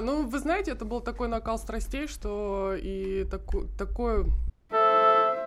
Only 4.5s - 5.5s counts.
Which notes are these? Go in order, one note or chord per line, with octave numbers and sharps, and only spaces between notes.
A4 C5 E5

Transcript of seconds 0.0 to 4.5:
ну вы знаете, это был такой накал страстей, что и таку- такое